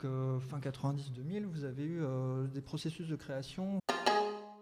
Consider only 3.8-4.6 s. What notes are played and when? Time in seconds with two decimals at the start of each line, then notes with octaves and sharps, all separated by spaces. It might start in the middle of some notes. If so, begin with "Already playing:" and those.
3.89 F3 F4
4.06 G#3 G#4